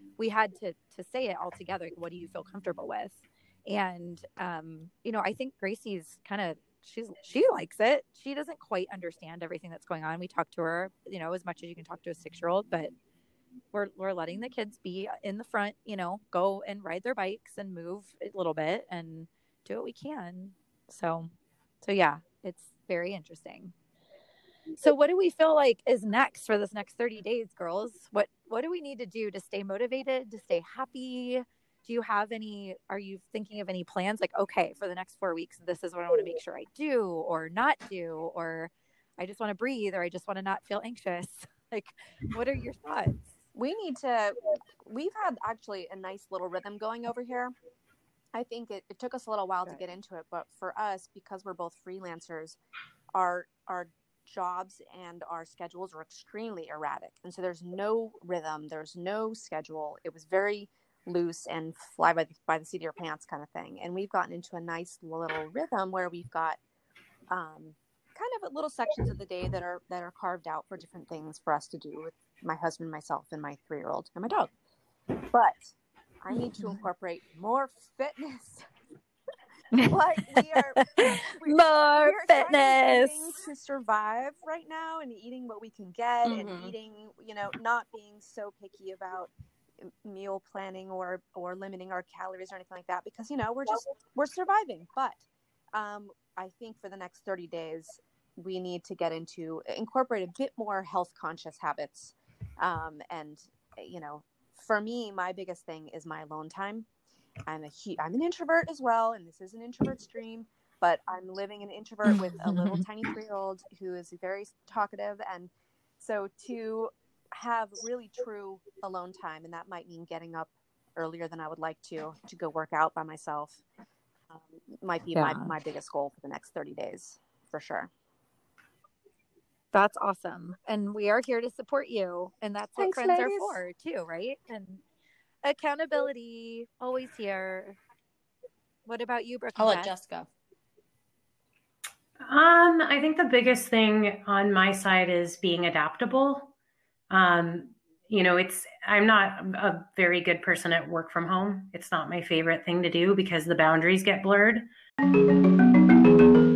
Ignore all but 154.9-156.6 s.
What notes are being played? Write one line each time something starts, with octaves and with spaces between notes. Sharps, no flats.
F#3 C#4
D#3 G#4
F#3 C#4
F#3 F#4
B3
F#3 D#4
B3 E4
E3 G#4
B3 G#4
E3 A#4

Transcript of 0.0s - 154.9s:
we had to to say it all together. Like, what do you feel comfortable with? And um, you know, I think Gracie's kind of she's she likes it. She doesn't quite understand everything that's going on. We talk to her, you know, as much as you can talk to a six year old, but we're we're letting the kids be in the front, you know, go and ride their bikes and move a little bit and do what we can. So so yeah, it's very interesting. So what do we feel like is next for this next 30 days, girls? What what do we need to do to stay motivated, to stay happy? do you have any are you thinking of any plans like okay for the next four weeks this is what i want to make sure i do or not do or i just want to breathe or i just want to not feel anxious like what are your thoughts we need to we've had actually a nice little rhythm going over here. I think it, it took us a little while to get into it but for us because we're both freelancers our our jobs and our schedules are extremely erratic. And so there's no rhythm there's no schedule. It was very loose and fly by the, by the seat of your pants kind of thing. And we've gotten into a nice little rhythm where we've got um, kind of little sections of the day that are that are carved out for different things for us to do with my husband, myself, and my three year old and my dog. But I need to incorporate more fitness. like we are we, more we fitness to survive right now and eating what we can get mm-hmm. and eating you know not being so picky about meal planning or or limiting our calories or anything like that because you know we're just we're surviving but um, i think for the next 30 days we need to get into incorporate a bit more health conscious habits um, and you know for me my biggest thing is my alone time i'm a i'm an introvert as well and this is an introvert stream but i'm living an introvert with a little tiny three year old who is very talkative and so to have really true alone time, and that might mean getting up earlier than I would like to to go work out by myself. Um, might be yeah. my, my biggest goal for the next 30 days for sure. That's awesome. And we are here to support you. And that's Thanks, what friends ladies. are for, too, right? And accountability, always here. What about you, Brooke? I'll let Jessica. Um, I think the biggest thing on my side is being adaptable. Um, you know, it's, I'm not a very good person at work from home. It's not my favorite thing to do because the boundaries get blurred